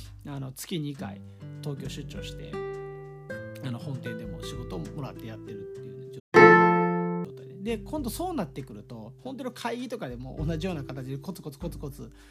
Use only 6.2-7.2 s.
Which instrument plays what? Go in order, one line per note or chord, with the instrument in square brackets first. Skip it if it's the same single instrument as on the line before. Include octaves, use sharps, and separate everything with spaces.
[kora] F3 A4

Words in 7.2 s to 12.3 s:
で今度そうなってくると本当の会議とかでも同じような形でコツコツコツコツ